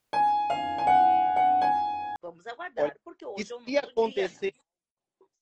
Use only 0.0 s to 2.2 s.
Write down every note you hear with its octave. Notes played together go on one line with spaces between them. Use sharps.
G#5
F5
G#5
F#5
F#5
G#5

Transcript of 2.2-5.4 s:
Vamos aguardar, porque hoje é um se acontecer, dia, né?